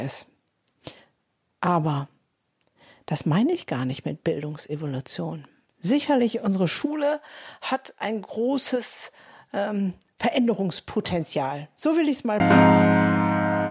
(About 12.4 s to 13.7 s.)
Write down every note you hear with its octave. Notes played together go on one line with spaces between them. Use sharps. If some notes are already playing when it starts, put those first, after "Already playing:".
Already playing: G#2 F3 C4 D#4 F5 F#5
G#2 F3 C4 D#4 D#5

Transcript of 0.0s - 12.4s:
ist. Aber das meine ich gar nicht mit Bildungsevolution. Sicherlich, unsere Schule hat ein großes ähm, Veränderungspotenzial. So will ich es mal